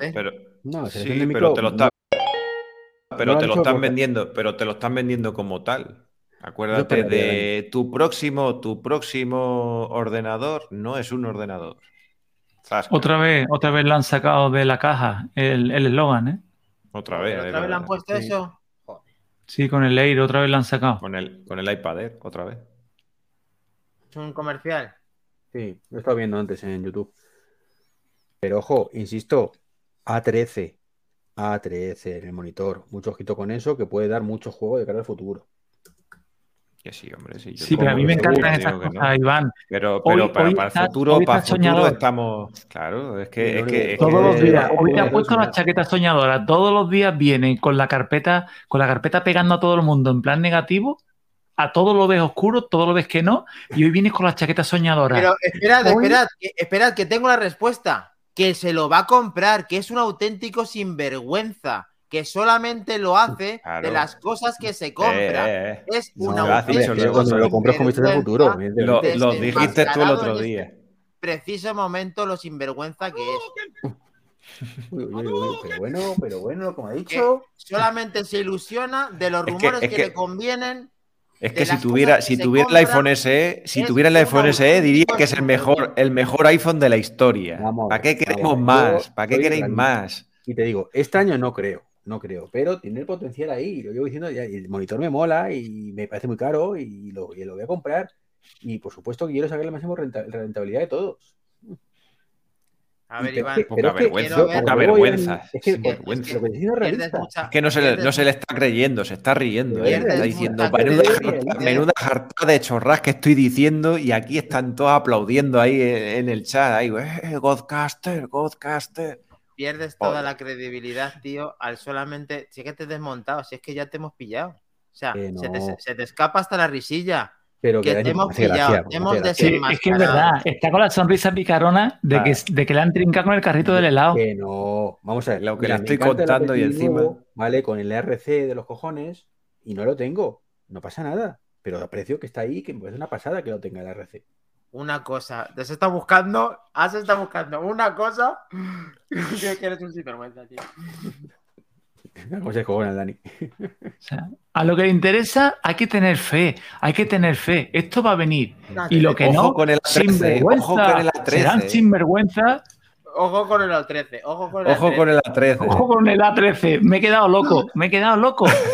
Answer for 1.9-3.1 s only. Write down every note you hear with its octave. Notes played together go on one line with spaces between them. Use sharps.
C#5
G5
G#5
A#4